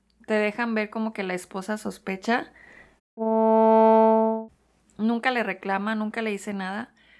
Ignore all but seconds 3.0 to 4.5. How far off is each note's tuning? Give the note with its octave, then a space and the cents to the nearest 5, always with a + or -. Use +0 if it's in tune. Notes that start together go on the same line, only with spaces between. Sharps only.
A3 +15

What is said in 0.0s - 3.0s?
te dejan ver como que la esposa sospecha,